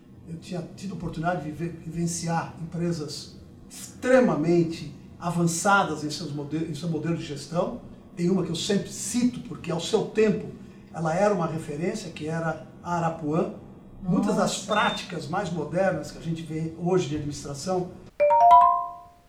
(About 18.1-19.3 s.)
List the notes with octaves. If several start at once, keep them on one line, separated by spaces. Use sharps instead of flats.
D5
A#5
F5
B5
C6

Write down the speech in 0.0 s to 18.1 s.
Eu tinha tido a oportunidade de vivenciar empresas extremamente avançadas em, seus modelos, em seu modelo de gestão. Tem uma que eu sempre cito, porque ao seu tempo ela era uma referência, que era a Arapuã, Muitas das práticas mais modernas que a gente vê hoje de administração,